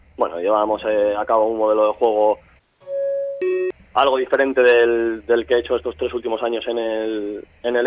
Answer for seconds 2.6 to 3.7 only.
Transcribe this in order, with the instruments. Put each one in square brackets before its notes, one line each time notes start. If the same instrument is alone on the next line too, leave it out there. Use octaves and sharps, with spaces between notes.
[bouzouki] C#3 F#3 C#4
[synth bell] F#4 [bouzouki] G4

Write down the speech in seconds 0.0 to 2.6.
bueno, llevábamos eh, a cabo un modelo de juego